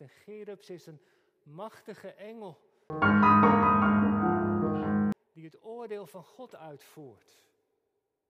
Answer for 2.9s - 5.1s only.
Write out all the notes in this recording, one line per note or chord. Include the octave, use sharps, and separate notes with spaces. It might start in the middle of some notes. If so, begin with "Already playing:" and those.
Already playing: D#3
G#2 C#6 F6
G#2 B5 D#6
A#3 A#5 C#6
G#2 B5 D#6
G#2 C#6 F6
A#3
F3 F#5
G#2
D#3
G#2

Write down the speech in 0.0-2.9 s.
En Gerubs is een machtige engel